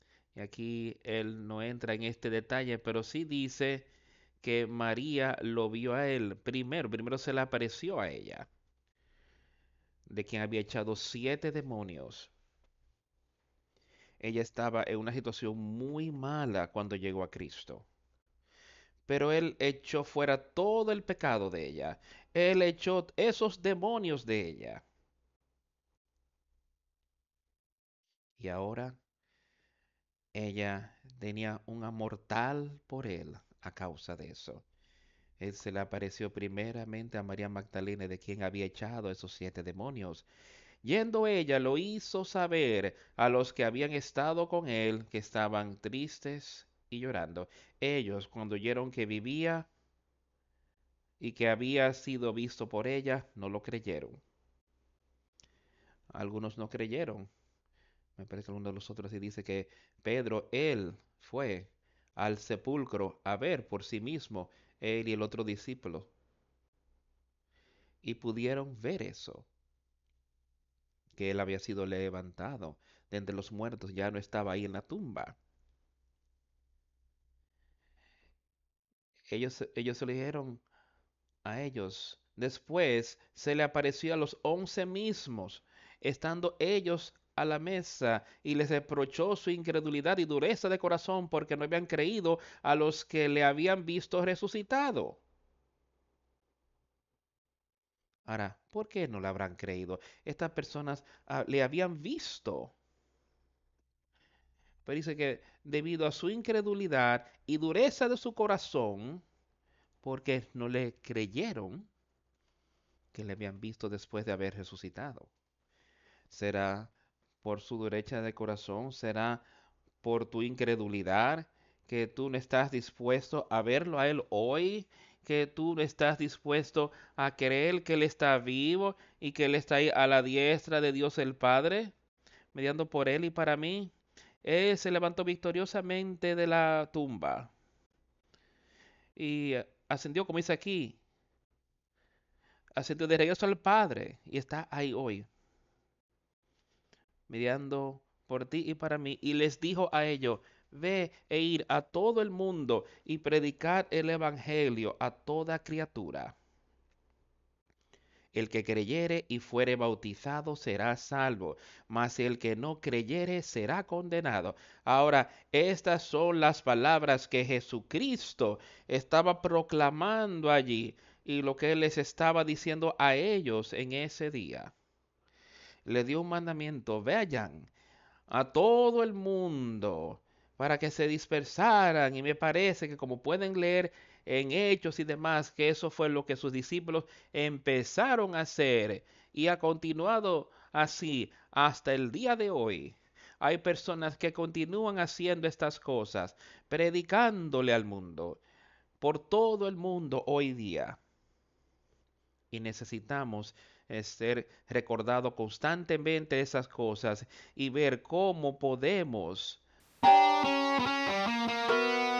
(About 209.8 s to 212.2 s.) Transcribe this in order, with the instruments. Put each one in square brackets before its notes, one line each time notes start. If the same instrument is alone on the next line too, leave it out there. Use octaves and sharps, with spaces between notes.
[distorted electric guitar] D4 [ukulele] G4 C#5 G5 A#5
[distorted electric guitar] C#4
B3
C#4
G3
A#3
A#3
[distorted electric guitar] B3 [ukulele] F#4 A#4 E5